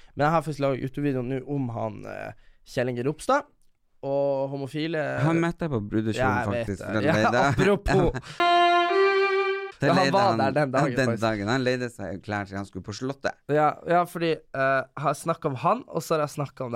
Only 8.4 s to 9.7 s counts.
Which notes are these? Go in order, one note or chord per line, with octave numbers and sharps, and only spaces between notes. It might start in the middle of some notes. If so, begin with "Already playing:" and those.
Already playing: F4
G4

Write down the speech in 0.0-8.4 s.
Men jeg har faktisk laga YouTube-video nå om han uh, Kjell Inge Ropstad. Og homofile Han møtte jeg på brudekjolen, Ja, faktisk. det. Ja, leide- apropos.